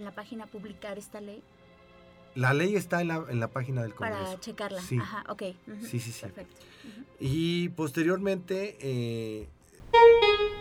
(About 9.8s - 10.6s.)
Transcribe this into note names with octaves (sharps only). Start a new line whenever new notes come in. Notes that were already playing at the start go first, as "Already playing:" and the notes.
A#4
G#4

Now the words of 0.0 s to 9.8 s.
la página publicar esta ley? La ley está en la, en la página del Congreso. Para checarla. Sí. Ajá, ok. Sí, sí, sí. Perfecto. Y posteriormente eh,